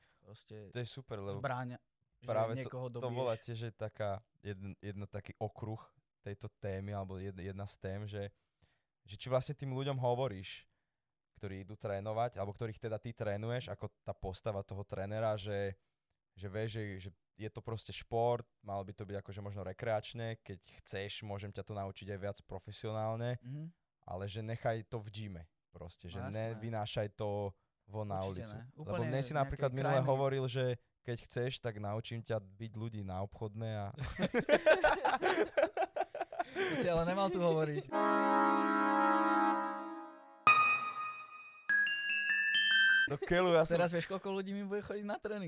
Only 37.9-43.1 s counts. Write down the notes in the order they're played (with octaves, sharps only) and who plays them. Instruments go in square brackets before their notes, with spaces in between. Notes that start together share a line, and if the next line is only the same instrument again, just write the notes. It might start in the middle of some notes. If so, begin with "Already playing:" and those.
[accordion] G#3 C#4 D#4 E4
[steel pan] D#6
[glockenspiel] G#6
F7
E7
A6
G7
G6
F#6